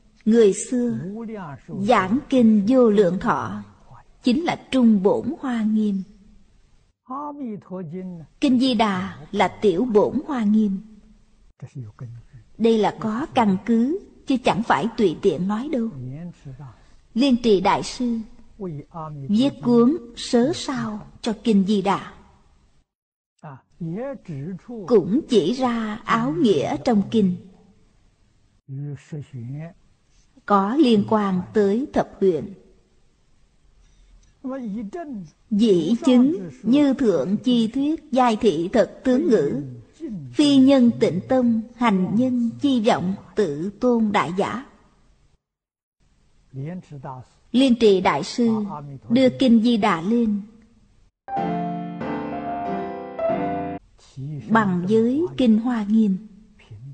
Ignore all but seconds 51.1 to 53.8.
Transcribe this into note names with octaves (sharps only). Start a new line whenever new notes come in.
G5
D3 F3 A3 F5
E2 D3 A3 C4
F5
F5
E3 G3 C4 G4
E5
F2 D3 G3 B3 F5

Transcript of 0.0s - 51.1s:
Người xưa giảng kinh vô lượng thọ, Chính là trung bổn hoa nghiêm. Kinh Di Đà là tiểu bổn hoa nghiêm. Đây là có căn cứ, Chứ chẳng phải tùy tiện nói đâu. Liên trì Đại Sư Viết cuốn sớ sao cho Kinh Di Đà. Cũng chỉ ra áo nghĩa trong kinh. Có liên quan tới thập huyện. Dĩ chứng như thượng chi thuyết giai thị thật tướng ngữ, Phi nhân tịnh tâm hành nhân chi vọng tự tôn đại giả. Liên trì đại sư đưa kinh di đà lên,